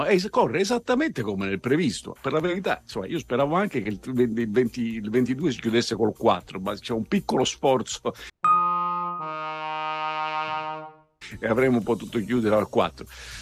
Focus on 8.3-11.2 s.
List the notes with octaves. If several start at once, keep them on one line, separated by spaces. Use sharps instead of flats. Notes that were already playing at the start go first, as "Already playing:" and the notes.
F3 D#6
D#3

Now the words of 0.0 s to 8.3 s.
è, corre esattamente come nel previsto per la verità. Insomma io speravo anche che il, 20, il 22 si chiudesse col 4 ma c'è un piccolo sforzo